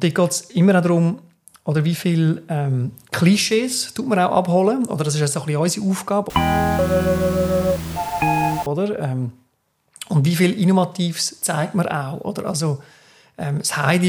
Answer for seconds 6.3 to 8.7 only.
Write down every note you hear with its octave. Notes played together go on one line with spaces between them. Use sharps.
E2 G#3 G5 B5
F#3 C#5
F5 A5
D#3 G#5